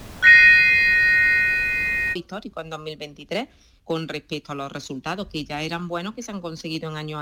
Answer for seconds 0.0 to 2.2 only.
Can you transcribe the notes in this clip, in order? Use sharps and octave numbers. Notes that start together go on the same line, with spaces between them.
F#6 A#6 C7 D#7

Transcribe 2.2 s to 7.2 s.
históricos en 2023 con respecto a los resultados que ya eran buenos que se han conseguido en años